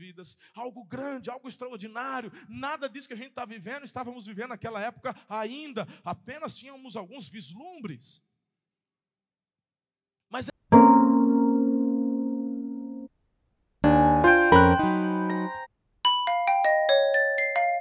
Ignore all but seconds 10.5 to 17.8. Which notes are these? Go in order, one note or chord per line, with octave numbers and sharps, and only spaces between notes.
A#3 C4 C#4
D#2 D4 G#5
F4 C5 G5
F2 C#4 A#4 B5 F#6
F#3 D#4
A#5
B5
F5
G5
D#5
C#5
A6
C7
F5